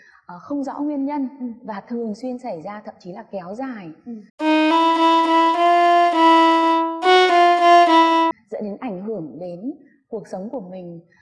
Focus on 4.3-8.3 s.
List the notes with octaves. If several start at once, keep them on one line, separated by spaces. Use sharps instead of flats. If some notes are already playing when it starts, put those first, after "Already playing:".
D#4
E4
E4
E4
F4
E4
F#4
F4
F4
E4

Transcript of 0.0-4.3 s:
à, không rõ nguyên nhân Ừ. và thường xuyên xảy ra thậm chí là kéo dài Ừ.